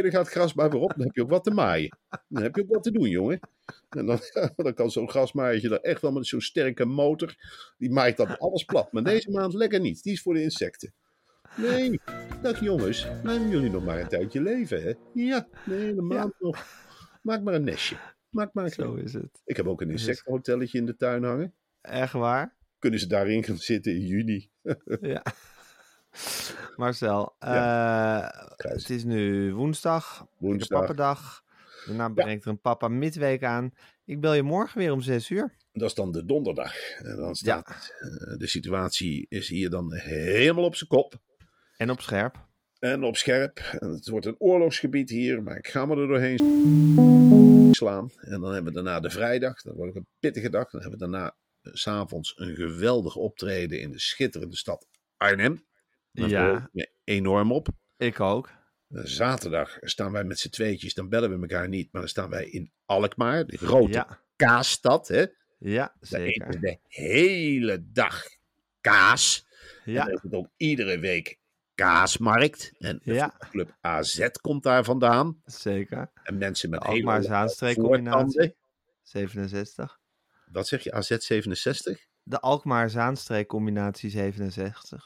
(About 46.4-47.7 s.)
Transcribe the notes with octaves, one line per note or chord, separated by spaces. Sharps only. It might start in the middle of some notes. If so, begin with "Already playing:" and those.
Already playing: D4
D#3
B3
G#3